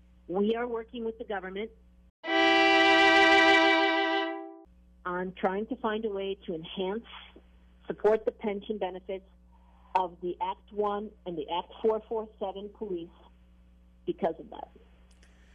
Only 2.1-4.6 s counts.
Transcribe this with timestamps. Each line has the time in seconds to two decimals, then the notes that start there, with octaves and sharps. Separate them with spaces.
2.27 E4 G4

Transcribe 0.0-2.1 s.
we are working with the government